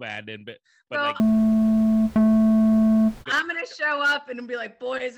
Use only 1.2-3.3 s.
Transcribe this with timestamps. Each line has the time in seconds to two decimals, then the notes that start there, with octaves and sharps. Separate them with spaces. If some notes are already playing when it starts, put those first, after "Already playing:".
Already playing: A3
2.16 A3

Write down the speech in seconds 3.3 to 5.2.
the- I'm gonna show up and be like, boys,